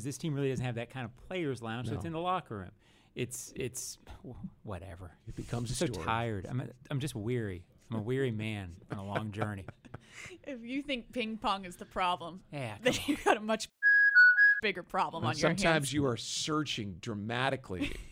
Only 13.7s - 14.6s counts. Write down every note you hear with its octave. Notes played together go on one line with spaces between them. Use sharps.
G#6
F#6
G#6